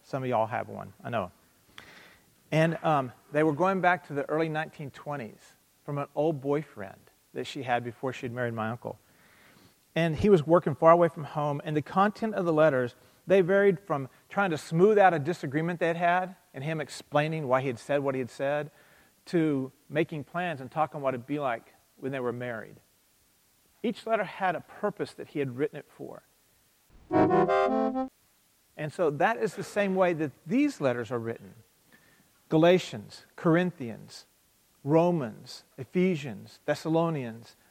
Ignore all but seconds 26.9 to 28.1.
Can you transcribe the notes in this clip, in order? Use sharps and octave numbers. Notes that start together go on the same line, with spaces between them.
G#2 C3 D#3 D#4 E4 F#4
E3 G3 F4 F#4
G4 C5 D#5 F5
A3 C4
C4